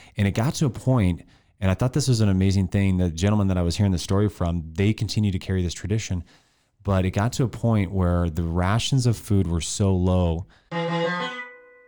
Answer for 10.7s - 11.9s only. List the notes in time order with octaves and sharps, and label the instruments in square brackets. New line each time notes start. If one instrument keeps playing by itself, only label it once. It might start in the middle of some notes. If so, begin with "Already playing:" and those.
[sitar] E3
E3
F3
B3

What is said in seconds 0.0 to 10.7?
And it got to a point. And I thought this was an amazing thing. The gentleman that I was hearing the story from, they continue to carry this tradition but it got to a point where the rations of food were so low